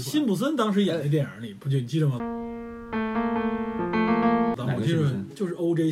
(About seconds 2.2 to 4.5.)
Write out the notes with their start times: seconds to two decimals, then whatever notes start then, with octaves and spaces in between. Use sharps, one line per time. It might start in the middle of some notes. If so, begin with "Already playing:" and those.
Already playing: A#3
2.93 A3
3.15 A#3
3.36 A3
3.79 F3
3.93 A3
4.07 A#3
4.22 A#3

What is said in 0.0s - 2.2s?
辛普森当时演的电影里，不就你记得吗？